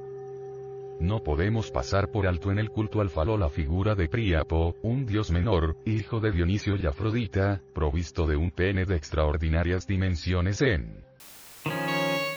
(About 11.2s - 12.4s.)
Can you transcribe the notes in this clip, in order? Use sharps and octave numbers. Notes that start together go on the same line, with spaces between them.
D#3 F3 C#4
C#5